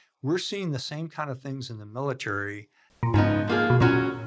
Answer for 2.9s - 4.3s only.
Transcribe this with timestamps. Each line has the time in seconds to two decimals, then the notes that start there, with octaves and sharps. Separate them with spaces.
3.03 A#2
3.14 G#2 C#3 F3 B3 D#4
3.48 F3 A#3 F4 G#4
3.70 B2
3.80 A#2 F#3 C#4 F#4